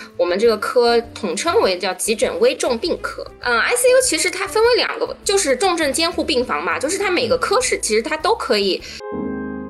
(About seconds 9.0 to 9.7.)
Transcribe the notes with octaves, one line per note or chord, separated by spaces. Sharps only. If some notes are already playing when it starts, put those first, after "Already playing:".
Already playing: G#4 C5
D#2 D#3 G#3 C4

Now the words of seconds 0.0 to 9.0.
我们这个科统称为叫急诊危重病科。嗯，ICU 其实它分为两个，就是重症监护病房嘛，就是它每个科室其实它都可以